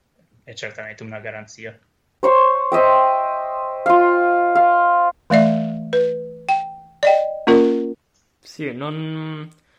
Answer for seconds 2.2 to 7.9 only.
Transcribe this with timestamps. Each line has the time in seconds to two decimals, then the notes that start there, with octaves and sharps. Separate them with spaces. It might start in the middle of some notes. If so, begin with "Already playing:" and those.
2.23 C5 C#5 C#6
2.72 C5 D#5 E5 G5
3.86 F4 F5
4.55 F5
5.30 E3 A3 D5 E5
5.93 B4
6.49 G5
7.03 D5 D#5 G5
7.47 A#3 C#4 F4 A#4